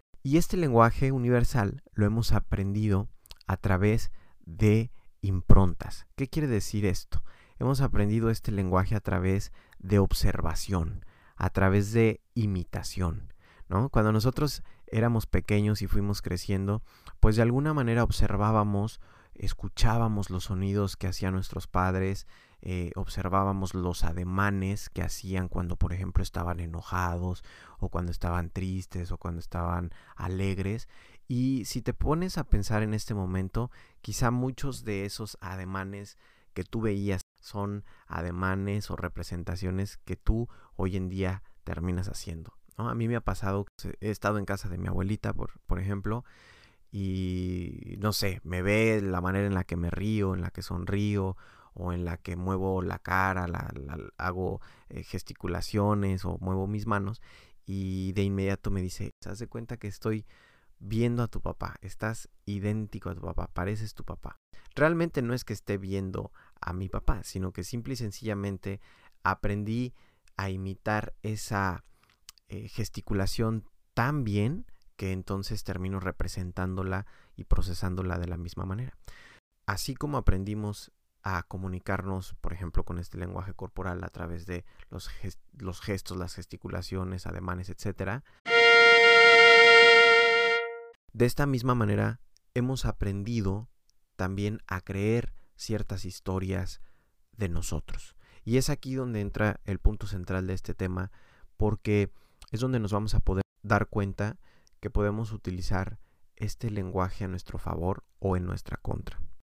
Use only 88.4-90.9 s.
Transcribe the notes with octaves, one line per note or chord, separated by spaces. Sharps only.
A#4 F5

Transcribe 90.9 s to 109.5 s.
De esta misma manera hemos aprendido también a creer ciertas historias de nosotros. Y es aquí donde entra el punto central de este tema, porque es donde nos vamos a poder dar cuenta que podemos utilizar este lenguaje a nuestro favor o en nuestra contra.